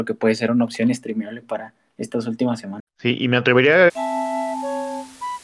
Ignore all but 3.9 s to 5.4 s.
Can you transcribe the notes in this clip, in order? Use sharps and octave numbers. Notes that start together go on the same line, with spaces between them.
C4 E5 G#5 A5
C#5
B5